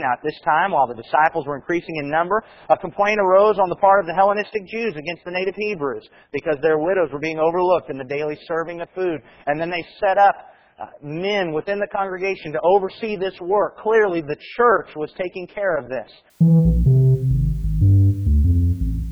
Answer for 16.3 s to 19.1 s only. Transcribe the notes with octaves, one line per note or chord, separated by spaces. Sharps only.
E3
A#1
C3
G#1
G#1
G2
D2
F2
A1